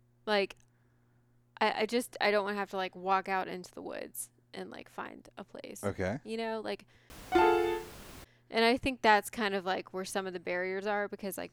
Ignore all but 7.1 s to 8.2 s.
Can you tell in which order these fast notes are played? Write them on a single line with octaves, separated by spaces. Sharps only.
F#5 F4 A5 G#4 A4